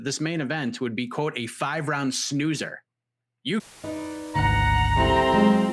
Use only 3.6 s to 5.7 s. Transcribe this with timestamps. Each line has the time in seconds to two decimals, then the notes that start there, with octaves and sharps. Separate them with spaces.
3.84 D#4 B4 D5
4.35 G#1 D2 D3 F#5 A#5
4.96 G3 C4 E4 A4
5.34 F#3 G#3 F4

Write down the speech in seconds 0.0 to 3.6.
this main event would be quote a five round snoozer. you